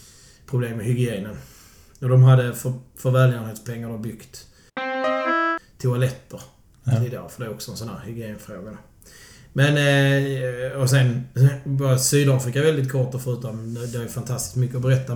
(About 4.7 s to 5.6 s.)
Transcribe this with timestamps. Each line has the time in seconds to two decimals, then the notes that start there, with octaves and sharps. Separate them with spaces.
4.77 C4
5.04 D#5
5.26 E4